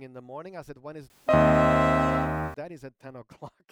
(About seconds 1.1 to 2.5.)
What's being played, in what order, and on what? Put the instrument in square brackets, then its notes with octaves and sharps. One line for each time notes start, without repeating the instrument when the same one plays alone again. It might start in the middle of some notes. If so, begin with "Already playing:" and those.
[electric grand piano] D#2 D#5 [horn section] C4 E5